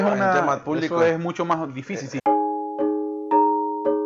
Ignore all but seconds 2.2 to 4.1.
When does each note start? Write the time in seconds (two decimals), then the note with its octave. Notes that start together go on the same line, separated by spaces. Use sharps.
2.26 D#4 G#4 C#5 G#5
2.79 D#4 G#4 C#5
3.31 D#4 G#4 C#5 A#5
3.85 D#4 G#4 C#5